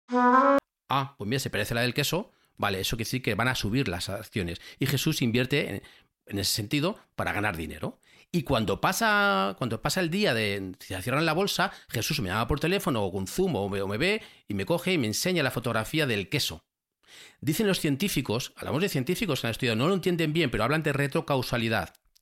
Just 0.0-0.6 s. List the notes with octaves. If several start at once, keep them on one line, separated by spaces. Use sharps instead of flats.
B3
C4
C#4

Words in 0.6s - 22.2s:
ah, pues mira, se parece a la del queso, vale, eso quiere decir que van a subir las acciones. Y Jesús invierte en, en ese sentido para ganar dinero. Y cuando pasa, cuando pasa el día de se cierran la bolsa, Jesús me llama por teléfono o con Zoom o me, o me ve y me coge y me enseña la fotografía del queso. Dicen los científicos, hablamos de científicos que han estudiado, no lo entienden bien, pero hablan de retrocausalidad.